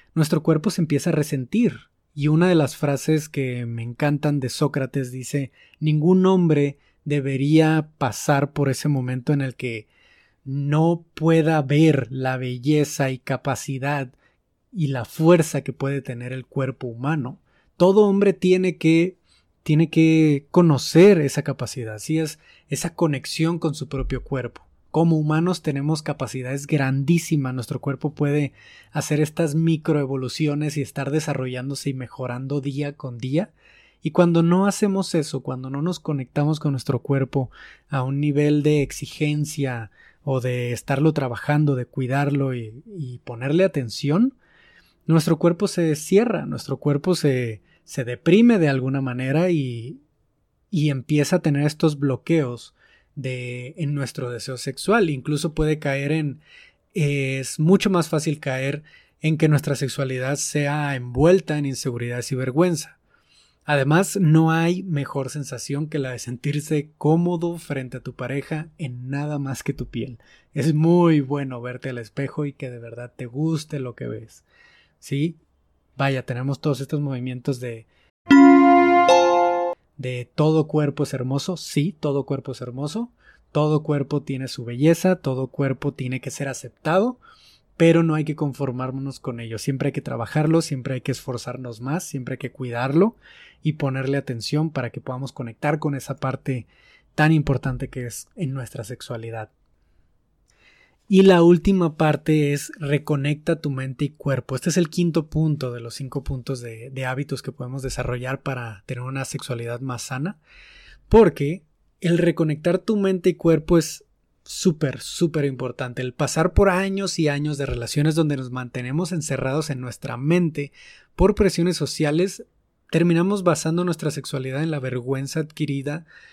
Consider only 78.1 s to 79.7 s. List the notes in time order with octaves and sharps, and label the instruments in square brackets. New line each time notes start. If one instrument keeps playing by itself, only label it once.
[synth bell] C#4 B5 [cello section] F4
[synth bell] C5 G#5 A5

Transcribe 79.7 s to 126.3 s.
de todo cuerpo es hermoso. Sí, todo cuerpo es hermoso. Todo cuerpo tiene su belleza, todo cuerpo tiene que ser aceptado, pero no hay que conformarnos con ello. Siempre hay que trabajarlo, siempre hay que esforzarnos más, siempre hay que cuidarlo y ponerle atención para que podamos conectar con esa parte tan importante que es en nuestra sexualidad. Y la última parte es reconecta tu mente y cuerpo. Este es el quinto punto de los cinco puntos de, de hábitos que podemos desarrollar para tener una sexualidad más sana. Porque el reconectar tu mente y cuerpo es súper, súper importante. El pasar por años y años de relaciones donde nos mantenemos encerrados en nuestra mente por presiones sociales, terminamos basando nuestra sexualidad en la vergüenza adquirida